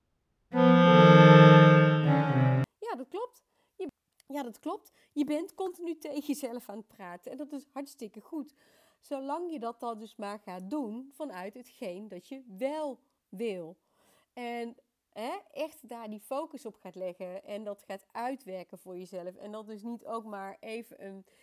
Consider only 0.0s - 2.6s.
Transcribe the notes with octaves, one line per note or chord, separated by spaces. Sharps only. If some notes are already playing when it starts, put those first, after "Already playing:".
F3 B3
D#3 A4
D3 C#4
C3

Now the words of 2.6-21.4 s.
Ja, dat klopt. Je, ja, dat klopt. Je bent continu tegen jezelf aan het praten en dat is hartstikke goed. Zolang je dat dan dus maar gaat doen vanuit hetgeen dat je wel wil. En echt daar die focus op gaat leggen en dat gaat uitwerken voor jezelf. En dat dus niet ook maar even een,